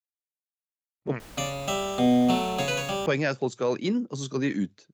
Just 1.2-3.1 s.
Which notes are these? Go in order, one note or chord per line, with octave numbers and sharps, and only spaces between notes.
C#3 D5
G3 E5
B2
F#3 A3
C#3 C#5
B4
C#5
G3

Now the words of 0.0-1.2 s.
Og mm.